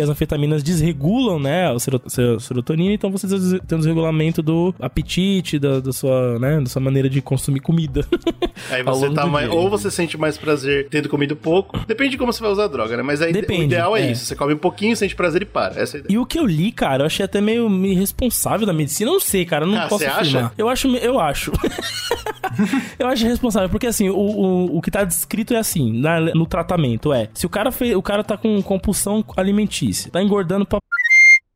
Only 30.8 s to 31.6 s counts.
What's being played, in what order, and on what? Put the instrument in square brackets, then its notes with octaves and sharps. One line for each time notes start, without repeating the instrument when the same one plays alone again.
[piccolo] F6
B6
A#6
C7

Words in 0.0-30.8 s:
as anfetaminas desregulam, né, a sero- se- serotonina, então você tem um desregulamento do apetite, da, da sua, né, da sua maneira de consumir comida. Aí você tá mais. Ou você sente mais prazer tendo comido pouco. Depende de como você vai usar a droga, né? Mas aí Depende, o ideal é, é. isso. Você come um pouquinho, sente prazer e para. Essa é a ideia. E o que eu li, cara, eu achei até meio irresponsável da medicina. Eu não sei, cara, eu não Ah, posso você afirmar. acha? Eu acho, eu acho. eu acho responsável, porque assim, o, o, o que tá descrito é assim, na- no tratamento, é, se o cara fez, o cara tá com compulsão alimentícia, tá engordando pra